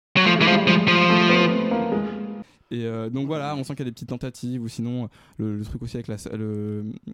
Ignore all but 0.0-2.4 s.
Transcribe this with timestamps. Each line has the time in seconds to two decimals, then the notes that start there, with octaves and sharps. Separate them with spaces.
0.17 F#3
0.26 F3 A3
0.39 E3 G#3
0.47 F3
0.52 G3
0.66 F3 G#3
0.88 F3
1.10 A3
1.29 B3
1.50 C4
1.71 A#3
1.92 G#3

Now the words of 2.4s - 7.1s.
Et euh, donc voilà, on sent qu'il y a des petites tentatives, ou sinon le, le truc aussi avec la, le,